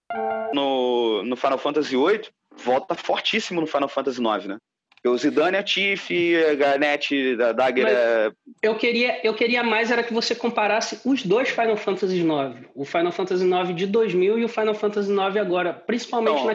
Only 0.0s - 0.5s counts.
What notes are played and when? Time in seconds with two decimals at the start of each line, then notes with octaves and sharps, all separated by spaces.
0.10 F5
0.15 A3 G5
0.30 F5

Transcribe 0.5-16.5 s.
no, no Final Fantasy VIII, volta fortíssimo no Final Fantasy IX, né? O Zidane é Tiff, a Garnet, a Dagger é... Eu queria, eu queria mais era que você comparasse os dois Final Fantasy IX. O Final Fantasy IX de 2000 e o Final Fantasy IX agora, principalmente então, na